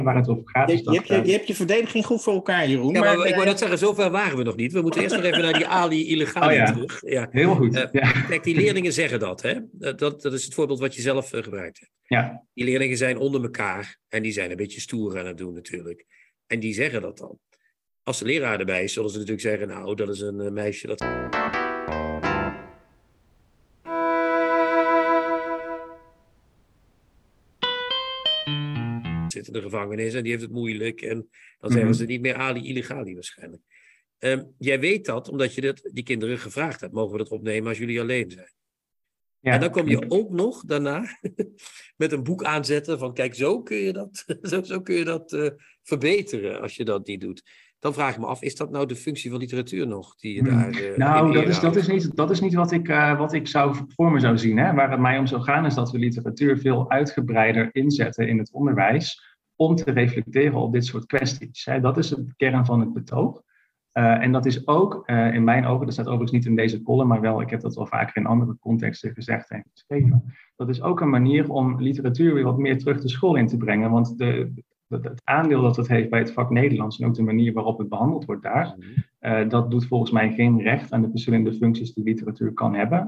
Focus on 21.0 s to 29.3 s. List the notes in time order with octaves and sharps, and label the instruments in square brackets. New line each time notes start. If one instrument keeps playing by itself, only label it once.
[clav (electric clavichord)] B1 E4
A3 A#3 D4 F#4 C5 E5
B3 E4 F#4 G4
D#2 C5
D2 G2 E4 F4 A5 A#5
[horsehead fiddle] E4 B4
[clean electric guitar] B4
C5
D#5
D3
A#2
E2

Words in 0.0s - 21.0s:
Waar het over gaat je, is dat... Je hebt je, je, hebt je verdediging goed voor elkaar, Jeroen. Ja, maar, maar ik wou net zeggen, zover waren we nog niet. We moeten eerst nog even naar die Ali illegaal oh, ja. terug. Ja. Heel goed. Ja. Kijk, die leerlingen zeggen dat, hè. Dat, dat is het voorbeeld wat je zelf gebruikt hebt. Ja. Die leerlingen zijn onder elkaar en die zijn een beetje stoer aan het doen natuurlijk. En die zeggen dat dan. Als de leraar erbij is, zullen ze natuurlijk zeggen: Nou, dat is een meisje dat